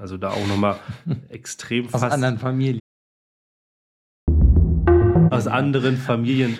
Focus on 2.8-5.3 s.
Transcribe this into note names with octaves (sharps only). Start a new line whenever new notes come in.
D#2
A#1
E2
F4
G#2
E3